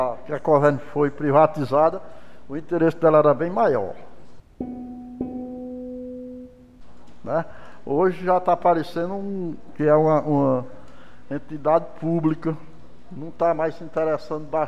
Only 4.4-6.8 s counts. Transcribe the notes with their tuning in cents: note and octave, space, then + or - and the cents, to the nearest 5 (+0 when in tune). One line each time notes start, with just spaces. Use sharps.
B3 +0
B3 +30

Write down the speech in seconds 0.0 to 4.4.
a, a Coverne foi privatizada, o interesse dela era bem maior.